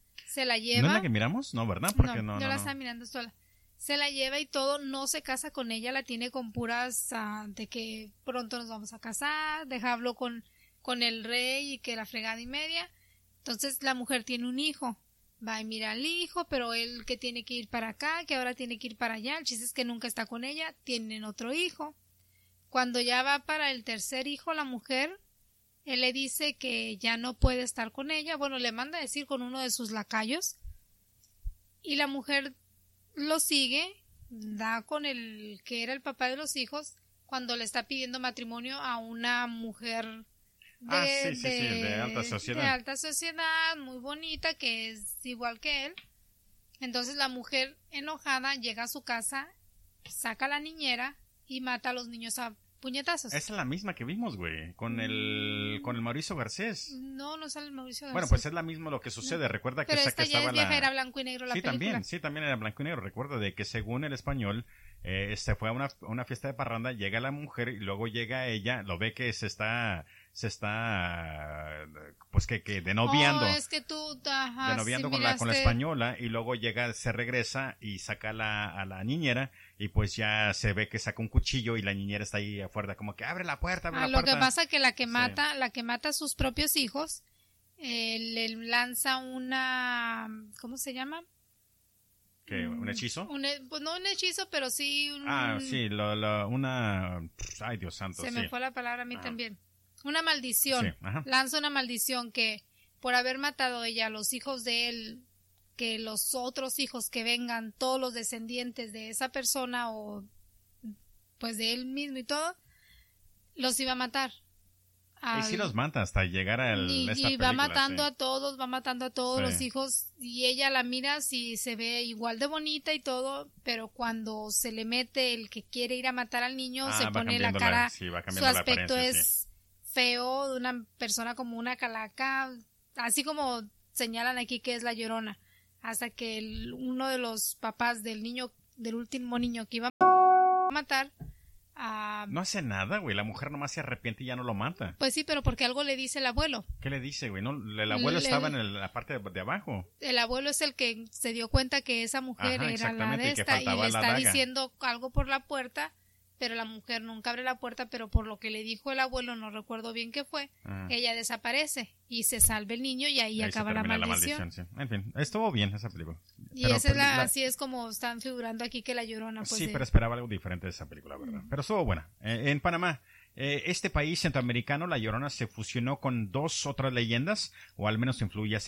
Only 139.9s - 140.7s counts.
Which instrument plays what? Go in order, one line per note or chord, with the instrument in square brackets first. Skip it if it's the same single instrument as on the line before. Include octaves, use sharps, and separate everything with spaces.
[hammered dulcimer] F#4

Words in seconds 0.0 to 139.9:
Se la lleva. ¿No es la que miramos? No, ¿verdad? Porque no, yo no, la no. estaba mirando sola. Se la lleva y todo, no se casa con ella, la tiene con puras ah, de que pronto nos vamos a casar, dejarlo con, con el rey y que la fregada y media. Entonces la mujer tiene un hijo, va y mira al hijo, pero él que tiene que ir para acá, que ahora tiene que ir para allá, el chiste es que nunca está con ella, tienen otro hijo. Cuando ya va para el tercer hijo la mujer, él le dice que ya no puede estar con ella, bueno, le manda a decir con uno de sus lacayos, y la mujer lo sigue, da con el que era el papá de los hijos, cuando le está pidiendo matrimonio a una mujer de, Ah, sí, sí, sí, de alta sociedad. de alta sociedad, muy bonita, que es igual que él. Entonces la mujer enojada llega a su casa, saca a la niñera y mata a los niños a puñetazos. Esa es la misma que vimos, güey, con el, con el Mauricio Garcés. No, no sale el Mauricio Bueno, Garcés. pues es la misma lo que sucede. Recuerda que Pero esta que ya estaba es vieja, la... era blanco y negro la sí, película. también, sí, también era blanco y negro. Recuerda de que según el español, eh, se fue a una, a una fiesta de parranda, llega la mujer y luego llega ella, lo ve que se está se está, pues que, que denoviando. Oh, es que tú, ajá, denoviando sí con la, con la española y luego llega, se regresa y saca a la, a la niñera y pues ya se ve que saca un cuchillo y la niñera está ahí afuera como que abre la puerta, abre Ah, la lo puerta. que pasa que la que Sí. mata, la que mata a sus propios hijos, eh, le lanza una, ¿cómo se llama? ¿Qué, ¿Un hechizo? Un pues no un hechizo, pero sí un, Ah, sí, lo, lo- una, ay Dios santo, se sí. me fue la palabra a mí Ah. también. Una maldición. Sí. Lanza una maldición que por haber matado ella a los hijos de él, que los otros hijos que vengan, todos los descendientes de esa persona o pues de él mismo y todo, los iba a matar. Y sí los mata hasta llegar al, y, esta y va película, matando sí. a todos, va matando a todos Sí. los hijos y ella la mira si se ve igual de bonita y todo, pero cuando se le mete el que quiere ir a matar al niño Ah, se pone la cara, la- sí, va su aspecto es feo de una persona como una calaca, así como señalan aquí que es la llorona, hasta que el- uno de los papás del niño, del último niño que iba a